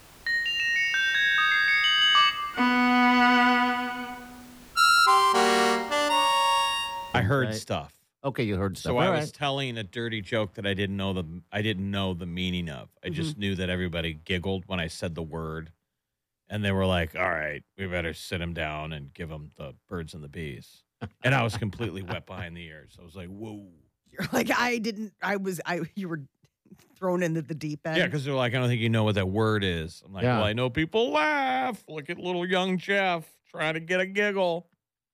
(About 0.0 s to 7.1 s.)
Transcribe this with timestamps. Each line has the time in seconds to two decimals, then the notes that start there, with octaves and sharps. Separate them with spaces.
0.26 A#6
0.46 F7
0.60 E7
0.76 C#7
0.94 G6
1.15 G#6
1.38 D#6
1.51 C7
1.68 C#7
1.84 F#7
2.02 F#7
2.15 D6
2.55 B3 F#5
4.77 E6 F6
5.07 G4 C6
5.34 G3 A#3 F#4
5.91 D4
6.10 C#5 A#5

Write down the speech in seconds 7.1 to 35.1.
I heard right? stuff. Okay, you heard stuff. So All I right. was telling a dirty joke that I didn't know the I didn't know the meaning of. I just knew that everybody giggled when I said the word, And they were like, all right, we better sit him down and give him the birds and the bees. And I was completely wet behind the ears. I was like, whoa. You're like, I didn't, I was, I, you were thrown into the deep end. Yeah, because they're like, I don't think you know what that word is. I'm like, Yeah. well, I know people laugh. Look at little young Jeff trying to get a giggle.